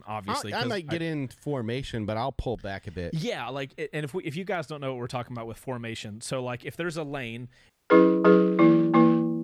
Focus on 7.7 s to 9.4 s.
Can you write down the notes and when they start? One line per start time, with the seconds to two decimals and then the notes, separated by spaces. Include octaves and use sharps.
7.90 F#3 C#4 E4 G#4 B4
8.24 F#3 C#4 E4 G#4 B4
8.59 E3 A#3 E4 B4
8.94 E3 A#3 E4 B4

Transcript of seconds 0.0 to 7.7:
Obviously, I, I 'cause might get in formation, but I'll pull back a bit. yeah, like, and if we, if you guys don't know what we're talking about with formation, so like if there's a lane,